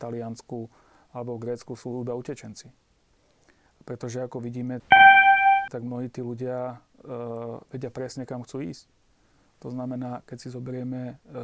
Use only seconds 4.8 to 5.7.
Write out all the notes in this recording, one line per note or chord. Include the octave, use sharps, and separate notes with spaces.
G5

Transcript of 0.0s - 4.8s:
Taliansku, alebo v Grécku, sú iba utečenci. Pretože ako vidíme,